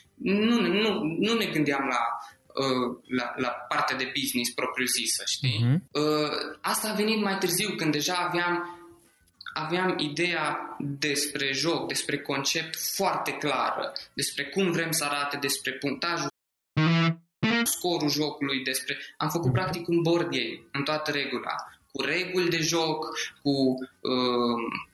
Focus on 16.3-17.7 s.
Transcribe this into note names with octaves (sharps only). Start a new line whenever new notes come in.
D#3
E3
A3
A#3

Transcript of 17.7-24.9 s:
scorul jocului, despre... Am făcut practic un board game în toată regula, cu reguli de joc, cu, uh,